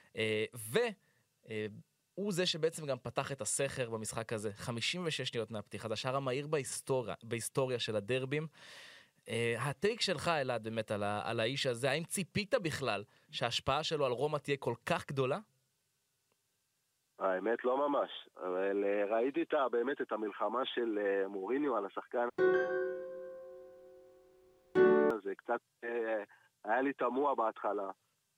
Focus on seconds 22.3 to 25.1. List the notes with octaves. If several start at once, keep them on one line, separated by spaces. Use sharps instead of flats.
F#4 C5
G6
A3 D4 F#4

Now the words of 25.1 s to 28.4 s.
הזה, קצת אה, היה לי תמוה בהתחלה,